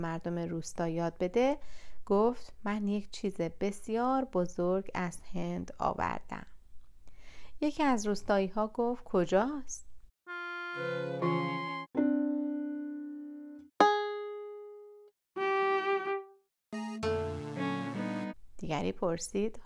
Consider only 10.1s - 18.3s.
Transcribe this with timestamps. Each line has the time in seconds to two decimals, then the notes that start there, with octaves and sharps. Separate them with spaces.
10.28 F4
10.76 C#3 F3 B4
11.22 E3 C#4 F4 C6
11.95 C4 D4
13.80 G#4
15.38 G4
16.73 A3 G#4 A#5
17.03 F2 A#2 D3 A3
17.56 F#3 C#4
17.95 G3 B3 D#4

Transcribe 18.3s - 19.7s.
دیگری پرسید